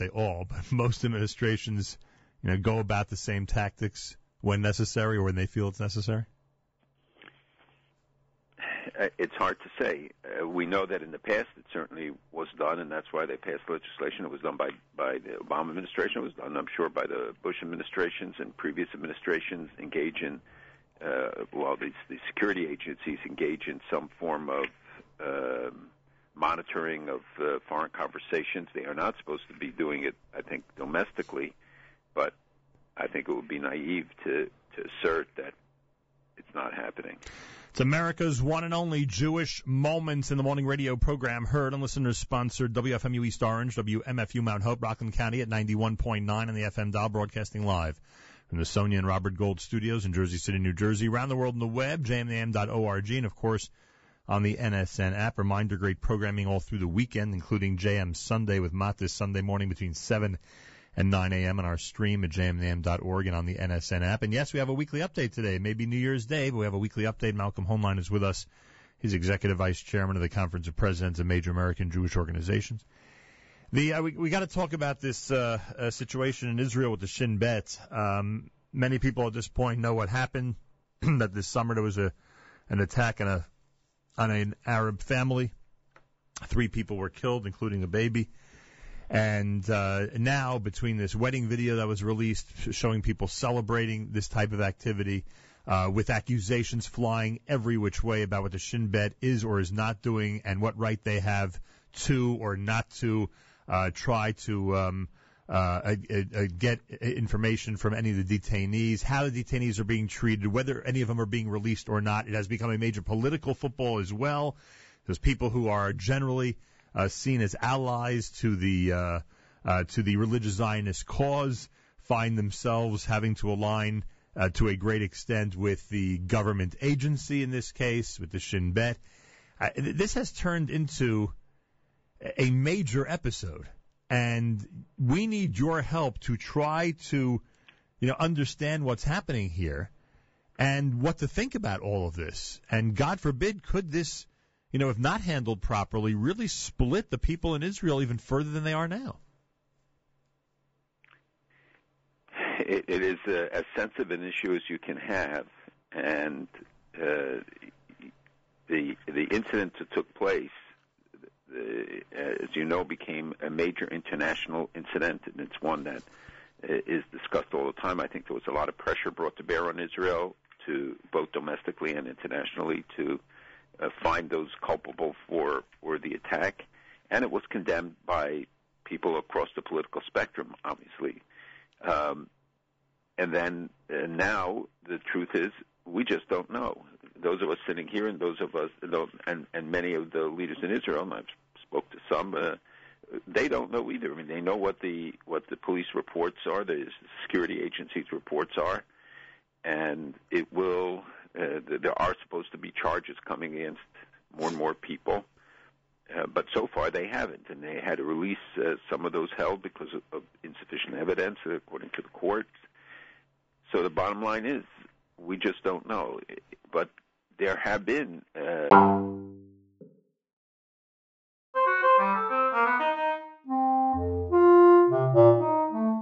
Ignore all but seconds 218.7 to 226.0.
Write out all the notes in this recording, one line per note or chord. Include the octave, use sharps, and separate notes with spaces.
G2
C5
F#4
C5
G3
A4
C4
A#3
B3
D#4
D#4
C4
F2
F4
C3
A#2
D#4
A3